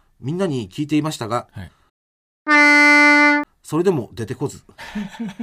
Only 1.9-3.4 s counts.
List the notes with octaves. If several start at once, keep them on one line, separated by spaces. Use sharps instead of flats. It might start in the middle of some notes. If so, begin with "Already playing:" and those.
D4